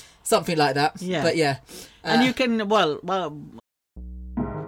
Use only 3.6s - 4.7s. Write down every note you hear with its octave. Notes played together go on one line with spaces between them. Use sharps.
B1
C2 G#2
D#3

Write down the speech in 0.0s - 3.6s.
something like that. Yeah. but yeah, and Uh, you can well, well,